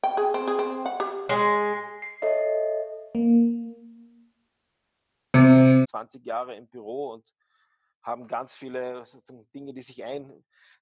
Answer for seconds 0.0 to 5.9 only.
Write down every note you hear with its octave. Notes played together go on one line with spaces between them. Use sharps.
G5
G#4
C4
G#4
C4
F#5
G4
G#3
C7
A4 C#5 D#5 E5
A#3
C3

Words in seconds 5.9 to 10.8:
20 Jahre im Büro und haben ganz viele Dinge, die sich ein,